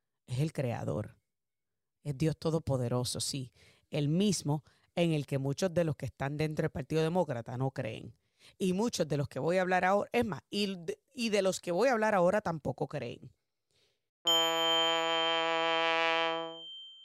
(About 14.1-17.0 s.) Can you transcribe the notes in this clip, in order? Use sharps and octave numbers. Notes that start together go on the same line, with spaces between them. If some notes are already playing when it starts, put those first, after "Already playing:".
E3 G7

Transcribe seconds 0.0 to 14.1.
es el creador es Dios Todopoderoso, sí, el mismo en el que muchos de los que están dentro del Partido Demócrata no creen. Y muchos de los que voy a hablar ahora, es más, y, y de los que voy a hablar ahora tampoco creen.